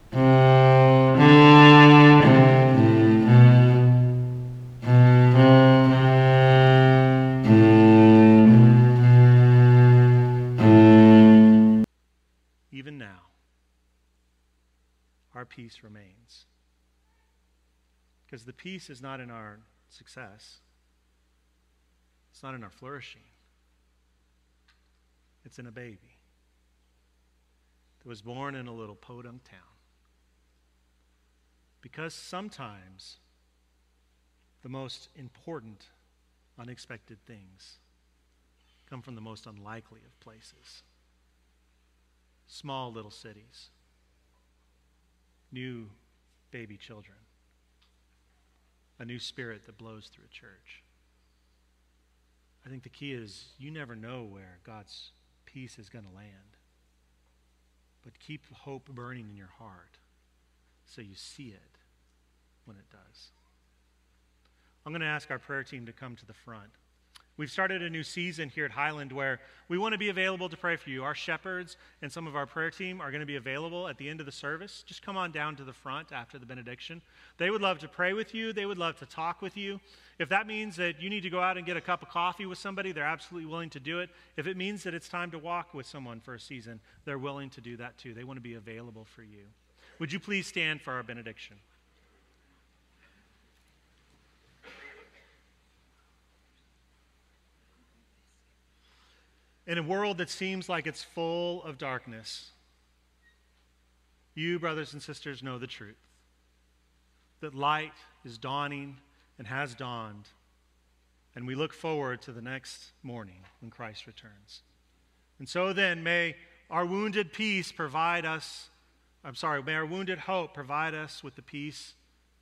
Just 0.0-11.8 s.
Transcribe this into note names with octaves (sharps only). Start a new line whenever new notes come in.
C3
D3
C3
A2
B2
B2
C3
C3
A2
B2
B2
A2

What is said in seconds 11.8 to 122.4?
even now, our peace remains. Because the peace is not in our success. It's not in our flourishing, it's in a baby that was born in a little podunk town. Because sometimes the most important, unexpected things come from the most unlikely of places small little cities, new baby children, a new spirit that blows through a church. I think the key is you never know where God's peace is going to land. But keep hope burning in your heart so you see it when it does. I'm going to ask our prayer team to come to the front. We've started a new season here at Highland where we want to be available to pray for you. Our shepherds and some of our prayer team are going to be available at the end of the service. Just come on down to the front after the benediction. They would love to pray with you, they would love to talk with you. If that means that you need to go out and get a cup of coffee with somebody, they're absolutely willing to do it. If it means that it's time to walk with someone for a season, they're willing to do that too. They want to be available for you. Would you please stand for our benediction? In a world that seems like it's full of darkness, you, brothers and sisters, know the truth that light is dawning and has dawned, and we look forward to the next morning when Christ returns. And so then, may our wounded peace provide us, I'm sorry, may our wounded hope provide us with the peace